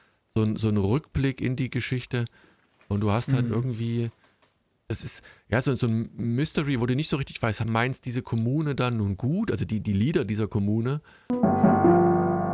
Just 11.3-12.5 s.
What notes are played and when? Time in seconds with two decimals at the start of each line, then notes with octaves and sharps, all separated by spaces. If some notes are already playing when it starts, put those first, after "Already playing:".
Already playing: B3
11.43 G1
11.64 G1
11.84 F3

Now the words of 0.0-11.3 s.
so, ein, so ein Rückblick in die Geschichte. Und du hast halt mhm. irgendwie das ist ja so, so ein Mystery, wo du nicht so richtig weißt, meinst diese Kommune dann nun gut, also die, die Leader dieser Kommune,